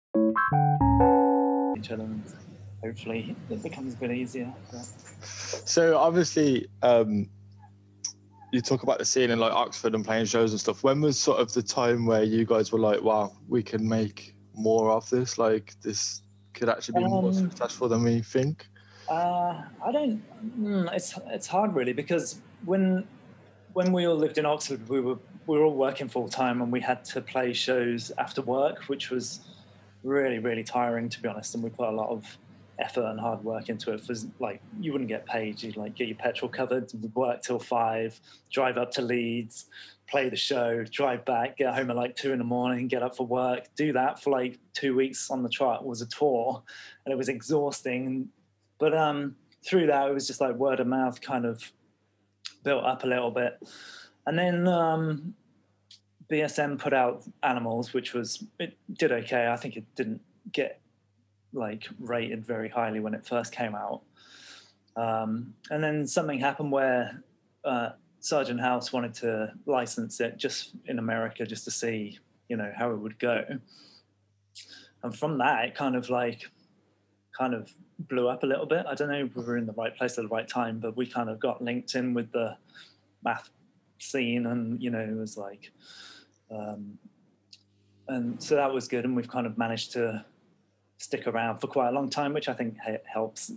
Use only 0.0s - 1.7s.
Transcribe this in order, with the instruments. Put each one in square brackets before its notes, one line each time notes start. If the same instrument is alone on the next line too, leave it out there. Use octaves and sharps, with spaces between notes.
[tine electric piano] A3 E4 C#5
C6 C#6 E6 G6 G#6
D3 F#5 G5
C#2 A2 C#4 G#5 A#5
C#4 B4 C#5 F#5 G#5 A5